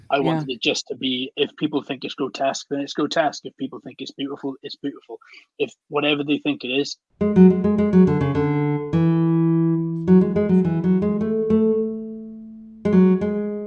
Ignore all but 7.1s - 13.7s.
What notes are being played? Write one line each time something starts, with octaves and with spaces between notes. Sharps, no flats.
G#3
F#3
G#3
G#3
G#3
F#3
D3
C#3
D3
E3
F#3
G#3
G#3
F#3
E3
F#3
G#3
A3
A3
G#3
F#3
G#3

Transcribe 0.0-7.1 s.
I wanted yeah. it just to be if people think it's grotesque, then it's grotesque. If people think it's beautiful, it's beautiful. If whatever they think it is,